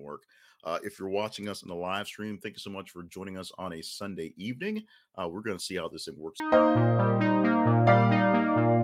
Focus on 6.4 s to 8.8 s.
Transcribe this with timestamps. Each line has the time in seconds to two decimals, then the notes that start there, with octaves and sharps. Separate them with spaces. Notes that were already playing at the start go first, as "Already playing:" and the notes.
Already playing: D#4
6.52 A#3 C5 D#5
6.75 A#2
6.98 G3
7.20 D#4
7.43 A#3
7.65 A#2
7.87 G3 D5 F5
8.10 D#4
8.33 A#3
8.56 A#2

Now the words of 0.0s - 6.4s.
to work. Uh, if you're watching us in the live stream, thank you so much for joining us on a Sunday evening. Uh, we're going to see how this thing works.